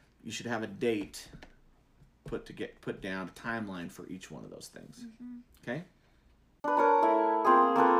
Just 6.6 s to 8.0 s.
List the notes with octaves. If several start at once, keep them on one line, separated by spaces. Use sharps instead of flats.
D4 B4
A#4 C#5 A5 A#5
A3 E4 E5
A#3 C4 F4 G#4
A#3 C4 A4 B4